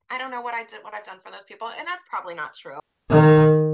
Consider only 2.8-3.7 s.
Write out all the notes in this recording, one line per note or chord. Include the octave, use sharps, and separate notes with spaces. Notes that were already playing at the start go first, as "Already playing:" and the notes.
D#3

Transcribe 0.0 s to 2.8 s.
I don't know what i did what i've done for those people. And that's probably not true.